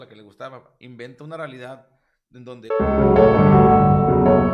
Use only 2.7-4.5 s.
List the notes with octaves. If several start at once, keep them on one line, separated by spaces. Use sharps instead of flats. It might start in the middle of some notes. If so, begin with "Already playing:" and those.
Already playing: A4 C#5
C#2
C#3 F#3
A1 A4 C#5
G2 D3
G4
A1 F#4 A4
G2 D3
F#1
E2 C#3 F#3
F#1 A4 C#5